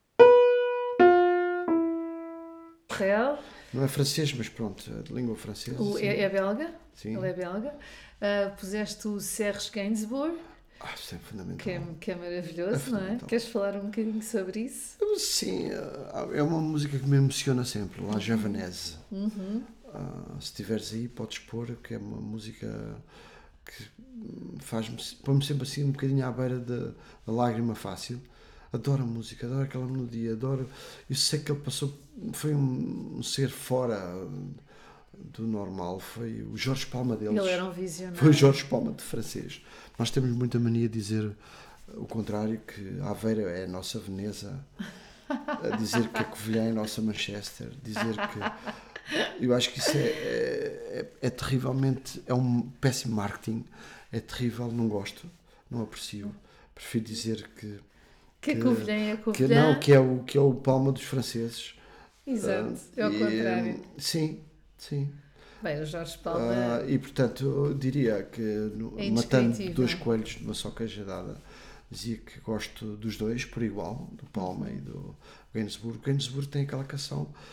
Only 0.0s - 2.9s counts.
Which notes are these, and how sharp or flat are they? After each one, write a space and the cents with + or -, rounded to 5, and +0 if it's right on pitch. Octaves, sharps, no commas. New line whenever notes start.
B4 -20
F4 +25
E4 +0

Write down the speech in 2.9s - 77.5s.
Brel, Não é francês, mas pronto, é de língua francesa. o, é, é belga, Sim. ele é belga. Ah, puseste o Serge Gainsbourg, Ah, isso é fundamental. que é, que é maravilhoso, É não é? Queres falar um bocadinho sobre isso? Sim, é uma música que me emociona sempre, La Javanaise. Uhum. Ah, se estiveres aí, podes pôr, que é uma música que faz-me, põe-me sempre assim um bocadinho à beira da, lágrima fácil. Adoro a música, adoro aquela melodia, adoro. Eu sei que ele passou, foi um, um ser fora do normal, foi o Jorge Palma deles. Ele era um visionário. Foi o Jorge Palma de francês. Nós temos muita mania de dizer o contrário, que a Aveira é a nossa Veneza, a dizer que a Covilhã é nossa Manchester, dizer que. Eu acho que isso é, é, é- terrivelmente. É um péssimo marketing, é terrível, não gosto, não aprecio. Prefiro dizer que. Que a Covilhã é a que Covilhã. não, que é, o, que é o Palma dos franceses. Exato, Ah, é o e, contrário. Sim, sim. Bem, o Jorge Palma. Ah, e portanto, eu diria que no- É matando dois coelhos numa só queijadada, dizia que gosto dos dois por igual, do Palma e do Gainsbourg. Gainsbourg tem aquela canção